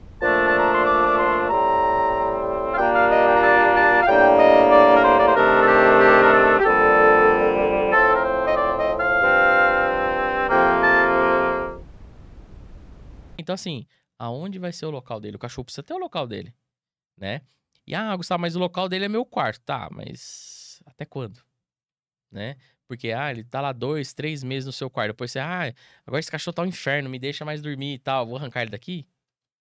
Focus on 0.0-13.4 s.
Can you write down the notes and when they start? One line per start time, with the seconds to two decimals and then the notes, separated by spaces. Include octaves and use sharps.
0.21 A#2 F3 A3 D4 A5
0.46 A5
0.59 A#5
0.73 C6
0.86 D6
1.06 D6
1.18 C6
1.50 A2 G3 C4 A#5
2.73 F5
2.78 A#2 G3 A#3 D4 G5
2.94 F5
3.11 D#5
3.27 G5
3.35 A#5
3.43 A5
3.75 A5
4.02 F5
4.07 A2 G3 A#3 D4 G5
4.39 D#5
4.72 D5
4.97 A#4
5.04 C5
5.20 D5
5.27 C5
5.35 C3 D#3 A3 D4 A#4
5.62 A4
5.68 G4
6.00 G4
6.23 A#4
6.32 A4
6.59 G4
6.64 F2 D3 G3 A#3 A4
7.93 A2 F3 C4 A4
8.15 A#4
8.25 C5
8.47 D#5
8.57 D5
8.78 D#5
9.00 F5
9.21 G2 F3 C4
10.50 F2 C3 F3 A#3 G5
10.82 A5